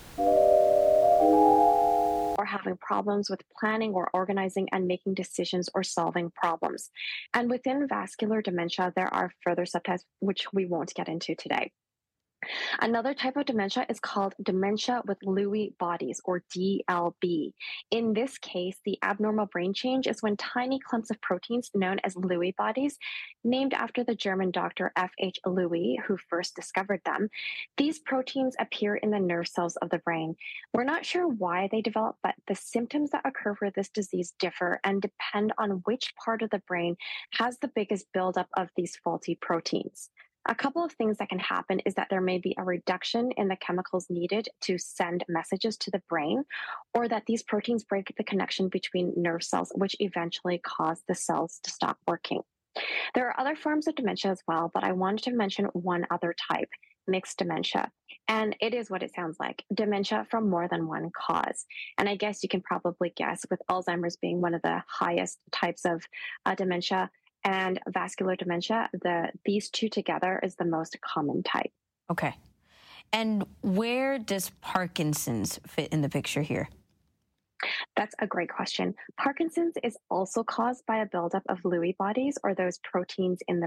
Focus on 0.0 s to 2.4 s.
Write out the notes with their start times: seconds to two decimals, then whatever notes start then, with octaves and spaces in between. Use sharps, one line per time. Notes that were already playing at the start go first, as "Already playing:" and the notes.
0.18 D4 G4 B4 F5
0.27 D#5
0.35 D5
0.44 D#5
0.69 D5
0.86 D#5
1.02 F5
1.19 D#4 G#4 B4 G5
1.33 G#5
1.46 G5
1.58 F5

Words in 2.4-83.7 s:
or having problems with planning or organizing and making decisions or solving problems. And within vascular dementia, there are further subtypes which we won't get into today. Another type of dementia is called dementia with Lewy bodies or DLB. In this case, the abnormal brain change is when tiny clumps of proteins known as Lewy bodies, named after the German doctor F.H. Lewy, who first discovered them, these proteins appear in the nerve cells of the brain. We're not sure why they develop, but the symptoms that occur for this disease differ and depend on which part of the brain has the biggest buildup of these faulty proteins. A couple of things that can happen is that there may be a reduction in the chemicals needed to send messages to the brain, or that these proteins break the connection between nerve cells, which eventually cause the cells to stop working. There are other forms of dementia as well, but I wanted to mention one other type mixed dementia. And it is what it sounds like dementia from more than one cause. And I guess you can probably guess with Alzheimer's being one of the highest types of uh, dementia, and vascular dementia, the these two together is the most common type. Okay. And where does Parkinson's fit in the picture here? That's a great question. Parkinson's is also caused by a buildup of Lewy bodies or those proteins in the